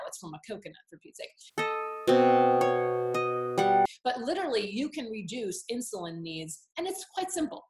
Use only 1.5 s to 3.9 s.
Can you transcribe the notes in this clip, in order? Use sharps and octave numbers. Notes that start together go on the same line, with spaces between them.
A4 D#5
B2 C4
C#5
D#5
G3 F#5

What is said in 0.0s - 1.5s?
It's from a coconut, for Pete's sake.